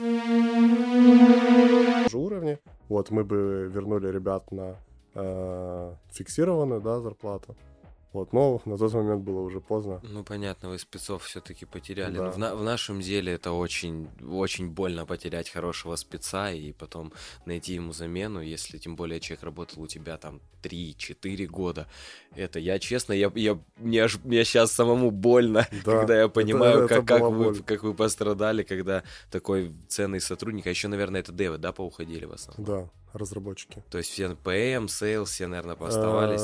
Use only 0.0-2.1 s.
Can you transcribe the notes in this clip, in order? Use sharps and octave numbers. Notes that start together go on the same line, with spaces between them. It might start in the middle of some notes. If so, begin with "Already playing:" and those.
Already playing: A#3
A#3
B3
A#3